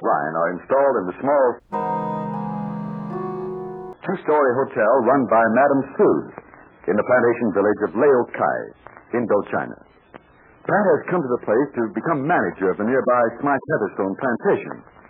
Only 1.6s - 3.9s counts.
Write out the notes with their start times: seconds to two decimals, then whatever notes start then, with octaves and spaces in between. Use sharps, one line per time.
1.72 C#3 E3 G#3 B3 D#4 A#4 C5
2.34 A#3 G#5
3.10 F4 F#4